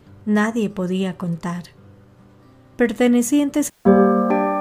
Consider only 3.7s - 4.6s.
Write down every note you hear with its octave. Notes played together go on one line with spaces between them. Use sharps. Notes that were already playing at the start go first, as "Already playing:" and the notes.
G3 A#3 G4 C5
D4 G4 D5 G5